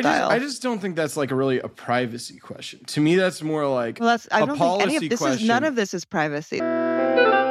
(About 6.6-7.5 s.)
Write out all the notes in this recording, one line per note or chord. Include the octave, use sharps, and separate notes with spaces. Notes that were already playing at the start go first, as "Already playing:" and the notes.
Already playing: B2 E4
C4
B4
A4
G4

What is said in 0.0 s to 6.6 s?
just, I just don't think that's like a really a privacy question. To me, that's more like well, that's I a don't think any of this is none of this is privacy.